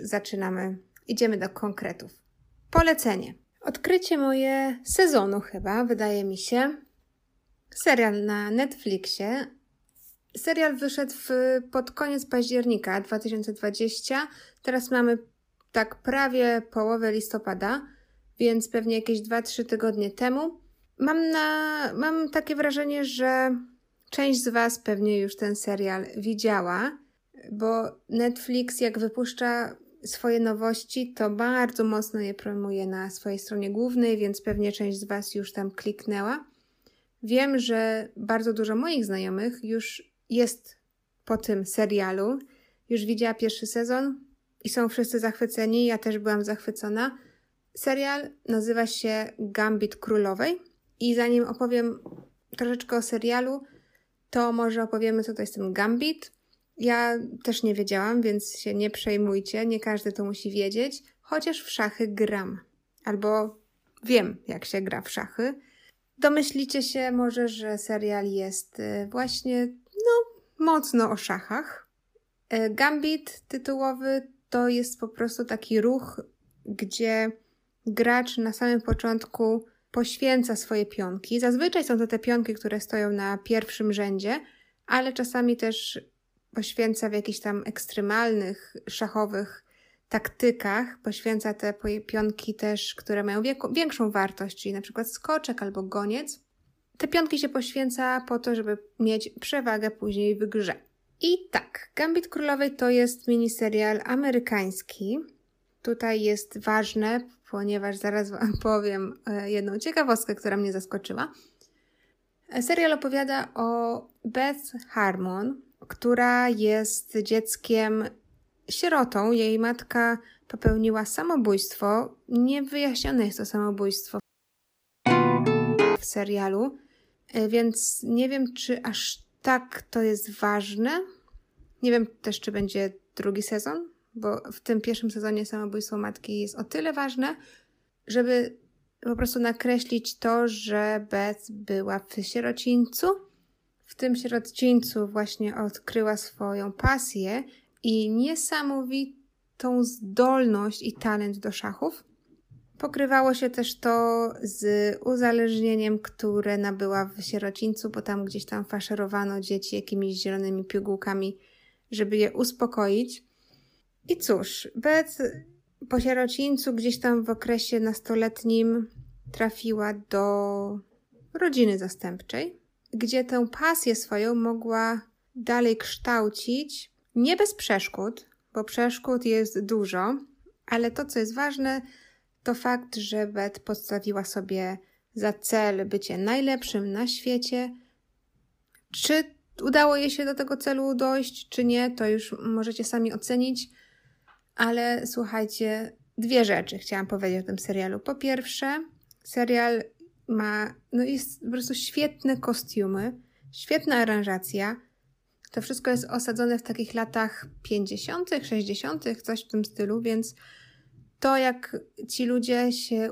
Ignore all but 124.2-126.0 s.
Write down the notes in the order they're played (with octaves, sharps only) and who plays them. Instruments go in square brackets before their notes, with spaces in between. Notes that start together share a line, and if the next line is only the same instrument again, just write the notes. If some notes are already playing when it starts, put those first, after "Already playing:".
[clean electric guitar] D#2 B2 [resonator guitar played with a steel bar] F4 B4 F#5
[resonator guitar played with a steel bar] A4
F2 A2 G#4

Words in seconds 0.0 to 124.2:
zaczynamy. Idziemy do konkretów. Polecenie. Odkrycie moje sezonu chyba, wydaje mi się. Serial na Netflixie. Serial wyszedł w, pod koniec października 2020. Teraz mamy tak prawie połowę listopada, więc pewnie jakieś 2-3 tygodnie temu. Mam, na, mam takie wrażenie, że część z Was pewnie już ten serial widziała bo Netflix jak wypuszcza swoje nowości, to bardzo mocno je promuje na swojej stronie głównej, więc pewnie część z Was już tam kliknęła. Wiem, że bardzo dużo moich znajomych już jest po tym serialu, już widziała pierwszy sezon i są wszyscy zachwyceni. Ja też byłam zachwycona. Serial nazywa się Gambit Królowej i zanim opowiem troszeczkę o serialu, to może opowiemy, co to jest ten Gambit. Ja też nie wiedziałam, więc się nie przejmujcie, nie każdy to musi wiedzieć, chociaż w szachy gram. Albo wiem, jak się gra w szachy. Domyślicie się może, że serial jest y, właśnie, no, mocno o szachach. Y, Gambit tytułowy to jest po prostu taki ruch, gdzie gracz na samym początku poświęca swoje pionki. Zazwyczaj są to te pionki, które stoją na pierwszym rzędzie, ale czasami też poświęca w jakichś tam ekstremalnych, szachowych taktykach, poświęca te pionki też, które mają większą wartość, czyli na przykład skoczek albo goniec. Te pionki się poświęca po to, żeby mieć przewagę później w grze. I tak, Gambit Królowej to jest miniserial amerykański. tutaj jest ważne, ponieważ zaraz Wam powiem e, jedną ciekawostkę, która mnie zaskoczyła. Serial opowiada o Beth Harmon, która jest dzieckiem sierotą. Jej matka popełniła samobójstwo. Niewyjaśnione jest to samobójstwo